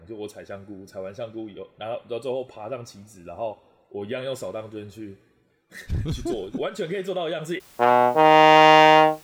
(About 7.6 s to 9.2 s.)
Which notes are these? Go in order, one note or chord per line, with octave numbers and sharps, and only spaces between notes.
B2
D#3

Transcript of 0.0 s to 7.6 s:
嗯、就我采香菇，采完香菇以后，然后到最后爬上棋子，然后我一样用扫荡圈去去做，完全可以做到一样事情。